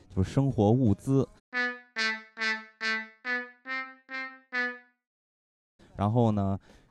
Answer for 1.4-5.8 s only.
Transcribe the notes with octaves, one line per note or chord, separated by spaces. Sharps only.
B3
A3
A3
A3
B3
C4
C4
B3